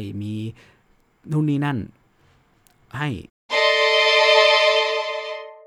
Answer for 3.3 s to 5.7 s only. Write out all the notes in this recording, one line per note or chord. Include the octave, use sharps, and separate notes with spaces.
A4 D5 D#5 C6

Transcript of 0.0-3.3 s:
มีนู่นนี่นั่นให้